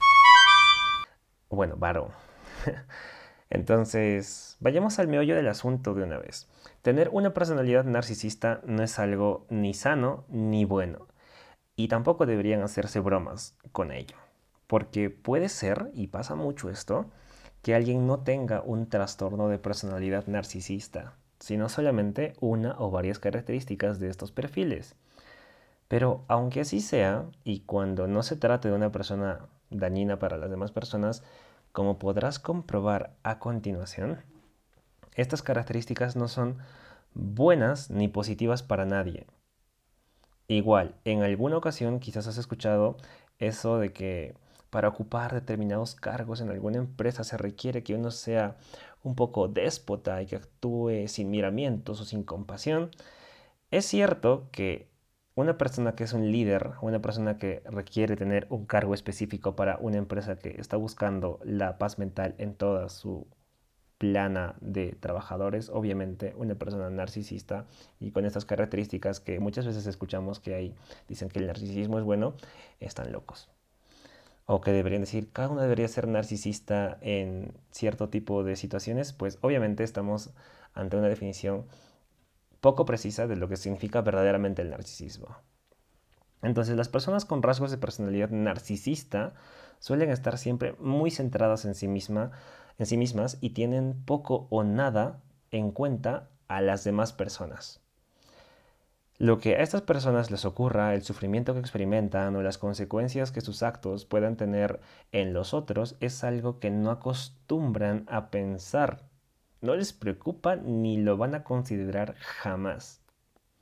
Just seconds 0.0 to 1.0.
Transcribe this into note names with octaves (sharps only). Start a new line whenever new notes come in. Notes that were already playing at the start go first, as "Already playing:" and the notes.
C#6
C#6
B5
G6
D6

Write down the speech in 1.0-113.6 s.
Bueno, varón. Entonces, vayamos al meollo del asunto de una vez. Tener una personalidad narcisista no es algo ni sano ni bueno, y tampoco deberían hacerse bromas con ello, porque puede ser, y pasa mucho esto, que alguien no tenga un trastorno de personalidad narcisista, sino solamente una o varias características de estos perfiles. Pero aunque así sea, y cuando no se trate de una persona dañina para las demás personas, como podrás comprobar a continuación, estas características no son buenas ni positivas para nadie. Igual, en alguna ocasión quizás has escuchado eso de que para ocupar determinados cargos en alguna empresa se requiere que uno sea un poco déspota y que actúe sin miramientos o sin compasión. Es cierto que una persona que es un líder, una persona que requiere tener un cargo específico para una empresa que está buscando la paz mental en toda su plana de trabajadores, obviamente una persona narcisista y con estas características que muchas veces escuchamos que hay, dicen que el narcisismo es bueno, están locos. O que deberían decir, cada uno debería ser narcisista en cierto tipo de situaciones, pues obviamente estamos ante una definición poco precisa de lo que significa verdaderamente el narcisismo. Entonces, las personas con rasgos de personalidad narcisista suelen estar siempre muy centradas en sí, misma, en sí mismas y tienen poco o nada en cuenta a las demás personas. Lo que a estas personas les ocurra, el sufrimiento que experimentan o las consecuencias que sus actos puedan tener en los otros es algo que no acostumbran a pensar no les preocupa ni lo van a considerar jamás.